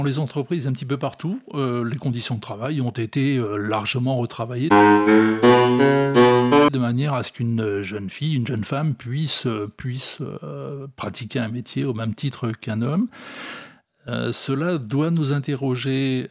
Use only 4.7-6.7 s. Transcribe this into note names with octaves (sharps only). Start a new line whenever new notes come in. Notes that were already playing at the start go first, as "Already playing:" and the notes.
G#2
A2
B2
C#3
B2
D3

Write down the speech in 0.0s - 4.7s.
les entreprises un petit peu partout, euh, les conditions de travail ont été euh, largement retravaillées